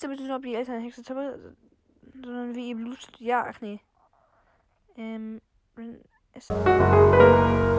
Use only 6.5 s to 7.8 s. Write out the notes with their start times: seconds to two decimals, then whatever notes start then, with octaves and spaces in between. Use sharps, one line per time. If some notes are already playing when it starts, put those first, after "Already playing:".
Already playing: F#2 G#3
6.66 F#4
6.80 F#1
6.93 G#4
7.13 B4
7.20 A#3 A#4